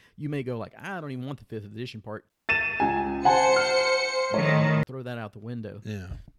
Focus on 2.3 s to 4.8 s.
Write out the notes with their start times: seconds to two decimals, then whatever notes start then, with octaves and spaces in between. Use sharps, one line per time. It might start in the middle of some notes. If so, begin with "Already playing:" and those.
2.49 A6 D#7 E7
2.80 C#2 G#5
3.25 C5 F#5 G#5 A5 C#7
3.56 F6
4.34 A2 D#3 C#5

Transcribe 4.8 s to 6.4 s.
Throw that out the window. yeah,